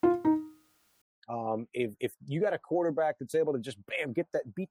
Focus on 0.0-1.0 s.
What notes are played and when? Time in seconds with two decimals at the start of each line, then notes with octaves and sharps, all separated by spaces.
0.03 F4
0.25 D#4